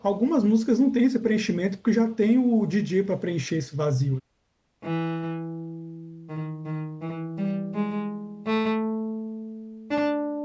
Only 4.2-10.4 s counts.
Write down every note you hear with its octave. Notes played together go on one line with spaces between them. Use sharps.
E3
D#3
D#3
E3
G3
G#3
A3
D4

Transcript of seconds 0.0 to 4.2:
Algumas músicas não tem esse preenchimento, porque já tem o DJ pra preencher esse vazio,